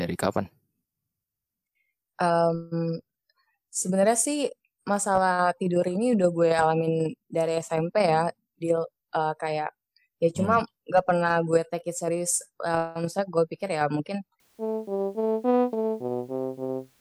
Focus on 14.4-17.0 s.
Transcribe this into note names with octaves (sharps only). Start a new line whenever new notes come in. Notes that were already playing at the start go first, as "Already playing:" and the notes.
A3
G3
A3
B3
A3
B2
C3
C3